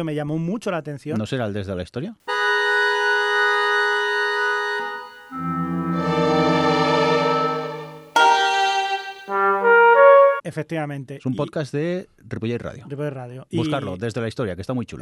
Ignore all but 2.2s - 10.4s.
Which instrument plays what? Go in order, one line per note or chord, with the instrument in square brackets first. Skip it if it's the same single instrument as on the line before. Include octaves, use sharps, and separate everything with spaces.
[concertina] G#4 B4 A#5 F#6
[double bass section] F2 E3 [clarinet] C4
[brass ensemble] D#3 [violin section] A4 A#4 D5
[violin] G4 [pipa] A#4
[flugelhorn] G3
A#4
C#5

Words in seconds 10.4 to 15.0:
Efectivamente. Es un Y- podcast de Ripollet Radio. de radio. Y- Buscarlo, Desde la Historia, que está muy chulo.